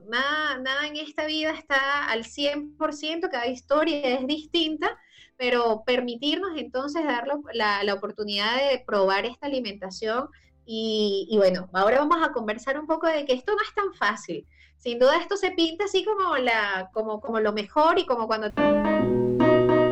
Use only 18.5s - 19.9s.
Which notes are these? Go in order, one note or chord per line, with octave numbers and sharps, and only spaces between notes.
G#3 D4
D#4
B2
B2 D#4
D#4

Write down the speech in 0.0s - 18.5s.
Nada, nada en esta vida está al 100%, cada historia es distinta, pero permitirnos entonces dar la, la oportunidad de probar esta alimentación. Y, y, bueno, ahora vamos a conversar un poco de que esto no es tan fácil. Sin duda esto se pinta así como, la, como, como lo mejor y como cuando